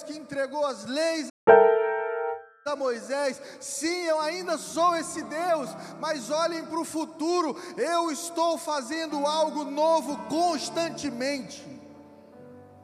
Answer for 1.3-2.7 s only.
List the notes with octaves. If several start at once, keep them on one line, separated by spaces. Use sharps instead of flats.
A4 A#4 E5 G5 G6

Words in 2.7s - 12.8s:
a Moisés. Sim, eu ainda sou esse Deus, mas olhem para o futuro, eu estou fazendo algo novo constantemente.